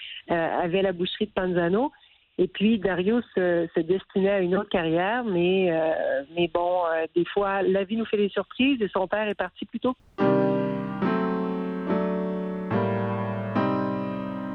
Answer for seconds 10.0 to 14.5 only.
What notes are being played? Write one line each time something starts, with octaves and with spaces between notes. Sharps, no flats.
C3 D#3 G3 D4 G4
F#3 A3 C4
F#3 A3 D4
A2 G3 A#3
C3 G3 C4 D#4